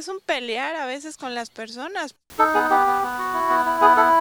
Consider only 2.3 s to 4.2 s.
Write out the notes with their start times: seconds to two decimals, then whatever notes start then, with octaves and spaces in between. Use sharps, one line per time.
2.39 D#4 A4
2.54 B3 G#4
2.70 B3 G4
2.87 B3
3.02 B3
3.18 F#4
3.34 E4
3.50 B3
3.65 E4
3.81 B3 G#4
3.97 E4 A4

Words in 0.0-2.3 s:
es un pelear a veces con las personas.